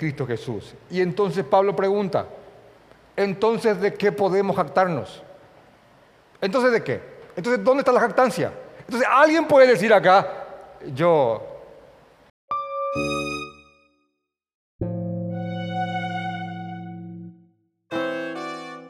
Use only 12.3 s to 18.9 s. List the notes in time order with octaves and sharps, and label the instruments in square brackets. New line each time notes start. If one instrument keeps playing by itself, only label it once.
[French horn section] C#5 [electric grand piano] D6
[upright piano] D2 [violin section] D#6
[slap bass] A2 F3
[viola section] F#5
[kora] E3 C4 [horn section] C5 C#5
[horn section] F#4 D5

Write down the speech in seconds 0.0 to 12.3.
Cristo Jesús. Y entonces Pablo pregunta, entonces ¿de qué podemos jactarnos? Entonces ¿de qué? Entonces ¿dónde está la jactancia? Entonces alguien puede decir acá, yo